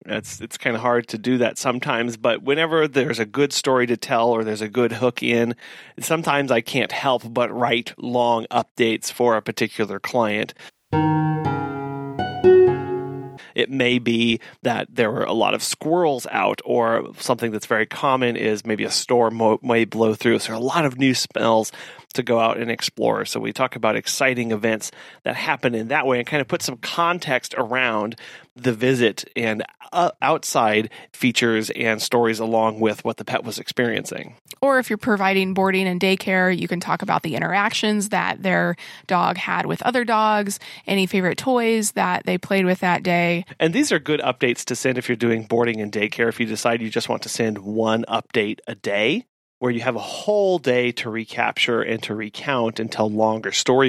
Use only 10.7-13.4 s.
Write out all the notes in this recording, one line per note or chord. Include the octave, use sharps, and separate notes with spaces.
D#3
C#3
F#5
F#4
C#3